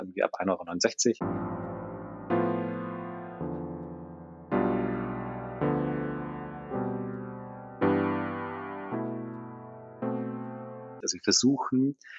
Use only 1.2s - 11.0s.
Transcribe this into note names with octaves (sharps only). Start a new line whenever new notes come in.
A1 G2 F3 C4
A2 F3 B3 F4
E2 D3 F3
B1 B2 G3 D4 F4
D2 D3 F3 B3
B2 G3 C4 G4
G2 E3 B3 D4 G4
B2 A3 E4
B2 A3 C4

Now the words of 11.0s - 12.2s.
Also wir versuchen